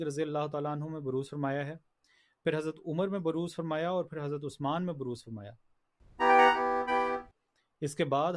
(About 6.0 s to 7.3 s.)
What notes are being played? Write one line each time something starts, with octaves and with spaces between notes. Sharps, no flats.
B3 E4 G4 A#5
G5
F#5 A#5
B3 E4 G4
B3 E4 G4 G5 B5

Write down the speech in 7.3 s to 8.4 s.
اس کے بعد